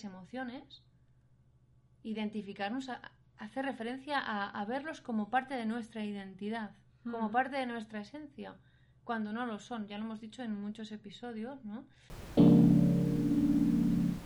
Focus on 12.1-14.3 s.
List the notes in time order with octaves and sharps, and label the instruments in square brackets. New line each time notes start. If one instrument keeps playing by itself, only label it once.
[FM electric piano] C#3 F3 G#3 A#3 C#4 D4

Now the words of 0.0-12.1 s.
emociones, identificarnos, hace referencia a, verlos como parte de nuestra identidad, como parte de nuestra esencia, cuando no lo son, ya lo hemos dicho en muchos episodios, ¿no?